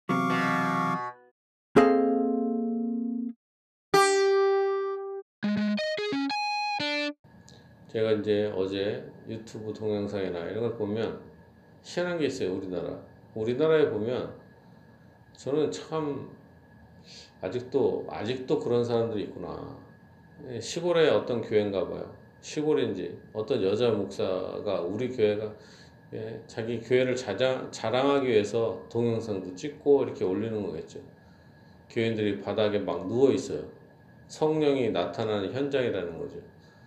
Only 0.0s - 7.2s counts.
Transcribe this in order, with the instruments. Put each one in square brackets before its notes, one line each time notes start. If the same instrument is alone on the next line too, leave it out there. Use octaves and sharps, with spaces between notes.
[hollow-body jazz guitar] E2 C3 F#3 [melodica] F5 C#6 D6
[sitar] B2
[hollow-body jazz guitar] A#3 C4 G#4 A4 D#5 F5
[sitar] G4
[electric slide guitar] G#3
G#3
D#5
G#4
C#4
G#5
D4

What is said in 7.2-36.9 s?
제가 이제 어제 유튜브 동영상이나 이런 걸 보면 희한한 게 있어요, 우리나라. 우리나라에 보면 저는 참 아직도 아직도 그런 사람들이 있구나. 예, 시골에 어떤 교회인가 봐요. 시골인지 어떤 여자 목사가 우리 교회가 예, 자기 교회를 자랑, 자랑하기 위해서 동영상도 찍고 이렇게 올리는 거겠죠. 교인들이 바닥에 막 누워 있어요. 성령이 나타나는 현장이라는 거죠.